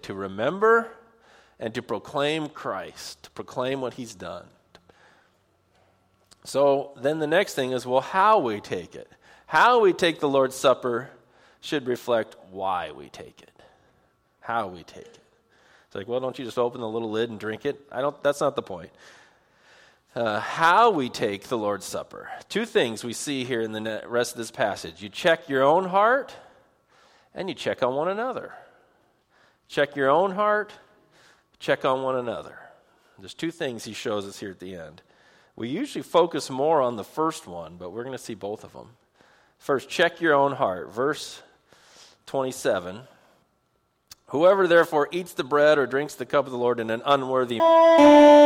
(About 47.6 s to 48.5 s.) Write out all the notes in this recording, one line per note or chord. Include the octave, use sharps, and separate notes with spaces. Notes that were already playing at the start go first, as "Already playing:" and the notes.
Already playing: E4
D4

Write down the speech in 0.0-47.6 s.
To remember and to proclaim Christ, to proclaim what he's done. So then the next thing is well, how we take it. How we take the Lord's Supper should reflect why we take it, how we take it It's like, well, don't you just open the little lid and drink it? I don't, that's not the point. Uh, how we take the Lord's Supper. Two things we see here in the rest of this passage. You check your own heart and you check on one another. Check your own heart, check on one another. There's two things he shows us here at the end. We usually focus more on the first one, but we're going to see both of them. First, check your own heart. Verse 27 Whoever therefore eats the bread or drinks the cup of the Lord in an unworthy